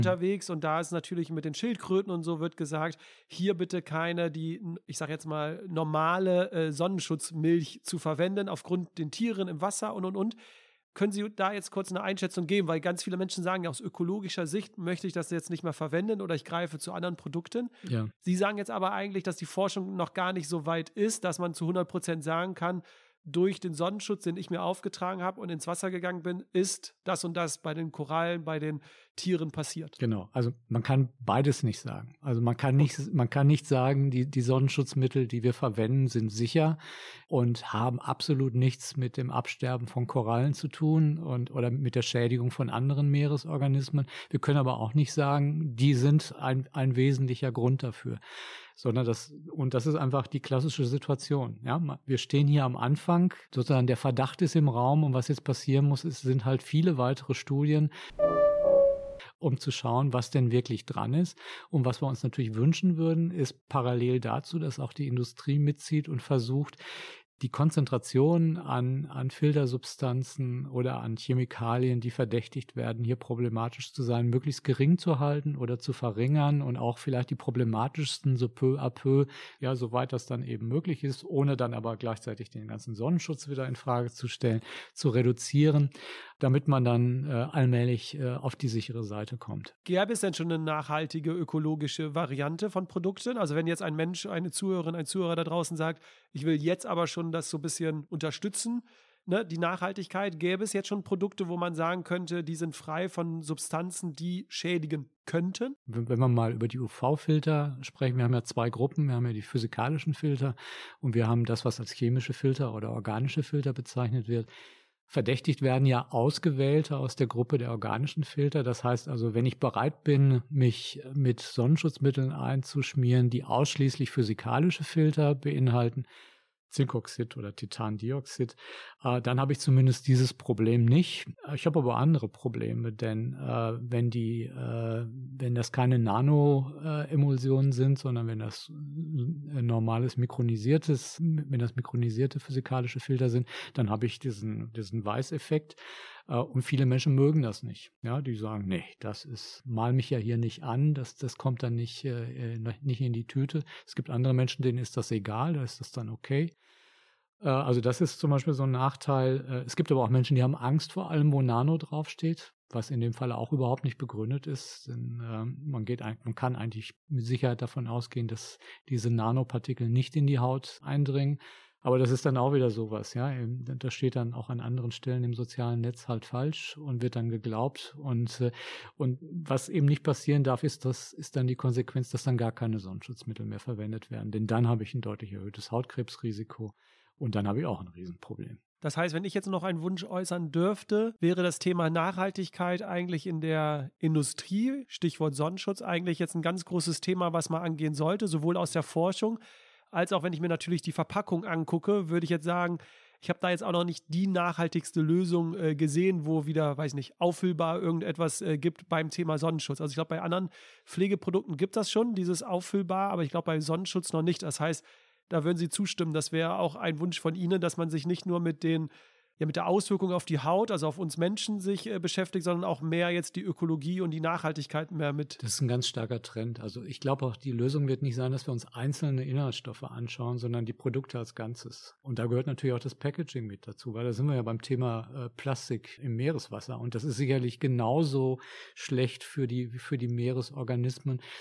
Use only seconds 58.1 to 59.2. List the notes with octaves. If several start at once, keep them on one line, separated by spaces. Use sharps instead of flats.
E2 C#3 E3 D5
G2 E3 C#5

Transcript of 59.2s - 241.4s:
um zu schauen, was denn wirklich dran ist. Und was wir uns natürlich wünschen würden, ist parallel dazu, dass auch die Industrie mitzieht und versucht, die Konzentration an, an Filtersubstanzen oder an Chemikalien, die verdächtigt werden, hier problematisch zu sein, möglichst gering zu halten oder zu verringern und auch vielleicht die problematischsten so peu à peu, ja, soweit das dann eben möglich ist, ohne dann aber gleichzeitig den ganzen Sonnenschutz wieder in Frage zu stellen, zu reduzieren, damit man dann äh, allmählich äh, auf die sichere Seite kommt. Gäbe es denn schon eine nachhaltige ökologische Variante von Produkten? Also wenn jetzt ein Mensch, eine Zuhörerin, ein Zuhörer da draußen sagt, ich will jetzt aber schon das so ein bisschen unterstützen. Ne, die Nachhaltigkeit, gäbe es jetzt schon Produkte, wo man sagen könnte, die sind frei von Substanzen, die schädigen könnten? Wenn, wenn wir mal über die UV-Filter sprechen, wir haben ja zwei Gruppen. Wir haben ja die physikalischen Filter und wir haben das, was als chemische Filter oder organische Filter bezeichnet wird. Verdächtigt werden ja Ausgewählte aus der Gruppe der organischen Filter. Das heißt also, wenn ich bereit bin, mich mit Sonnenschutzmitteln einzuschmieren, die ausschließlich physikalische Filter beinhalten, Zinkoxid oder Titandioxid, äh, dann habe ich zumindest dieses Problem nicht. Ich habe aber andere Probleme, denn äh, wenn die, äh, wenn das keine Nano-Emulsionen sind, sondern wenn das äh, normales mikronisiertes, wenn das mikronisierte physikalische Filter sind, dann habe ich diesen diesen Weißeffekt. Äh, und viele Menschen mögen das nicht. Ja, die sagen, nee, das ist, mal mich ja hier nicht an, das, das kommt dann nicht, äh, nicht in die Tüte. Es gibt andere Menschen, denen ist das egal, da ist das dann okay. Äh, also das ist zum Beispiel so ein Nachteil. Äh, es gibt aber auch Menschen, die haben Angst vor allem, wo Nano draufsteht, was in dem Fall auch überhaupt nicht begründet ist. Denn äh, man geht, man kann eigentlich mit Sicherheit davon ausgehen, dass diese Nanopartikel nicht in die Haut eindringen. Aber das ist dann auch wieder sowas, ja. Da steht dann auch an anderen Stellen im sozialen Netz halt falsch und wird dann geglaubt. Und, und was eben nicht passieren darf, ist, das ist dann die Konsequenz, dass dann gar keine Sonnenschutzmittel mehr verwendet werden. Denn dann habe ich ein deutlich erhöhtes Hautkrebsrisiko und dann habe ich auch ein Riesenproblem. Das heißt, wenn ich jetzt noch einen Wunsch äußern dürfte, wäre das Thema Nachhaltigkeit eigentlich in der Industrie, Stichwort Sonnenschutz, eigentlich jetzt ein ganz großes Thema, was man angehen sollte, sowohl aus der Forschung als auch wenn ich mir natürlich die Verpackung angucke, würde ich jetzt sagen, ich habe da jetzt auch noch nicht die nachhaltigste Lösung äh, gesehen, wo wieder, weiß nicht, auffüllbar irgendetwas äh, gibt beim Thema Sonnenschutz. Also ich glaube, bei anderen Pflegeprodukten gibt das schon, dieses auffüllbar, aber ich glaube bei Sonnenschutz noch nicht. Das heißt, da würden Sie zustimmen. Das wäre auch ein Wunsch von Ihnen, dass man sich nicht nur mit den ja mit der Auswirkung auf die Haut, also auf uns Menschen sich äh, beschäftigt, sondern auch mehr jetzt die Ökologie und die Nachhaltigkeit mehr mit. Das ist ein ganz starker Trend. Also ich glaube auch, die Lösung wird nicht sein, dass wir uns einzelne Inhaltsstoffe anschauen, sondern die Produkte als Ganzes. Und da gehört natürlich auch das Packaging mit dazu, weil da sind wir ja beim Thema äh, Plastik im Meereswasser. Und das ist sicherlich genauso schlecht für die, für die Meeresorganismen